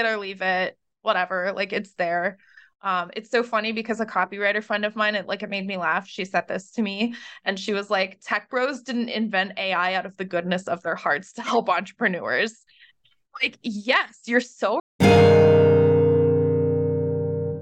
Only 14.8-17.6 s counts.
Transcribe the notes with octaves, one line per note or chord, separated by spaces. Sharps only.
G2 C3 D#3 G#3 F5 G#5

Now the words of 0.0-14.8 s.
it or leave it whatever, like it's there. Um, it's so funny because a copywriter friend of mine, it like it made me laugh. She said this to me, and she was like, "Tech bros didn't invent AI out of the goodness of their hearts to help entrepreneurs." Like, yes, you're so